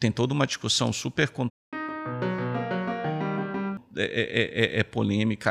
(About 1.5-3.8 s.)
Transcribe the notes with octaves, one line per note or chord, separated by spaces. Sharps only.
D#4
D#4
B2
F#3
B2
A#3
F#3
A#3
D#3
G3
G3
G3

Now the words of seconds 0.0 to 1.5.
tem toda uma discussão super